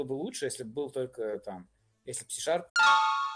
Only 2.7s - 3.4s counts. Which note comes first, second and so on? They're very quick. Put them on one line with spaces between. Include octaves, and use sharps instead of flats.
F6 A5 D#6 C#6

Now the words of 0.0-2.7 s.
бы лучше, если бы был только там, если бы C-Sharp,